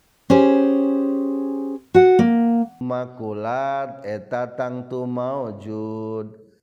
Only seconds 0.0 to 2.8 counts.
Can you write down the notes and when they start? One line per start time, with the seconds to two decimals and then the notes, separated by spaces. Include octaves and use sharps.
0.30 C#4 G4 G#4 C5
1.94 F#4 F#5
2.19 A#3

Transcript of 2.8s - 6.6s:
makulat eta tangtu maujud.